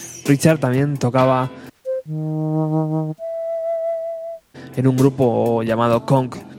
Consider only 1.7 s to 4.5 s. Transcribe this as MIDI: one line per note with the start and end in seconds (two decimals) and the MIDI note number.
1.86 1.99 72
2.07 3.11 51
3.19 4.35 76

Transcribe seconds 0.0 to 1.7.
Richard también tocaba